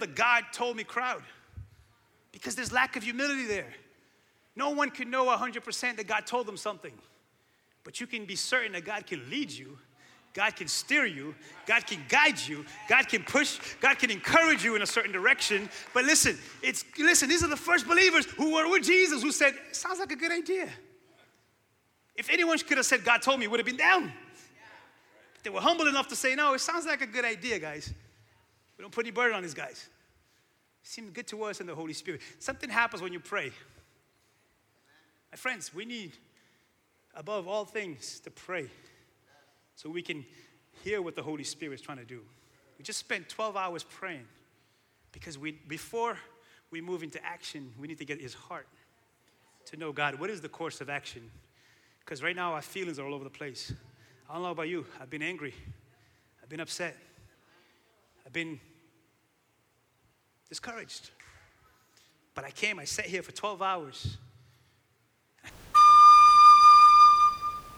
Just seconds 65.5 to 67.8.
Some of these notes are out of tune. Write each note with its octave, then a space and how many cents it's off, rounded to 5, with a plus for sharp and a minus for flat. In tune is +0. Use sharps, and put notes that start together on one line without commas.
D6 +40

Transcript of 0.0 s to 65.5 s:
the God told me crowd because there's lack of humility there. No one can know 100% that God told them something, but you can be certain that God can lead you. God can steer you, God can guide you, God can push, God can encourage you in a certain direction. But listen, it's listen, these are the first believers who were with Jesus who said, sounds like a good idea. If anyone could have said, God told me, would have been down. They were humble enough to say, no, it sounds like a good idea, guys. We don't put any burden on these guys. It seems good to us in the Holy Spirit. Something happens when you pray. My friends, we need, above all things, to pray so we can hear what the Holy Spirit is trying to do. We just spent 12 hours praying because we, before we move into action, we need to get His heart to know God, what is the course of action? Because right now our feelings are all over the place. I don't know about you, I've been angry, I've been upset. I've been discouraged. But I came, I sat here for 12 hours. I